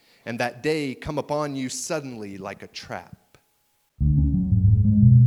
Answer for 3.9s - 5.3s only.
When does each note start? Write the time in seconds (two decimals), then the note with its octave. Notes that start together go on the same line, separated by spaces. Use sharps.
4.01 D2
4.18 C#4
4.34 F#3
4.51 G#2
4.67 G#2
4.85 G#3
5.02 B2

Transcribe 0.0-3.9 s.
and that day come upon you suddenly like a trap.